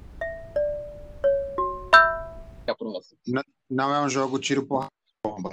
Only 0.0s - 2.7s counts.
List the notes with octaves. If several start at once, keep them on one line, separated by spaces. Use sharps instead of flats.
E5
D5
C#5
F#4
E5 B5 E6 G6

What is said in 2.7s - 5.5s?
é a próxima? Não, não é um jogo tiro porra bomba,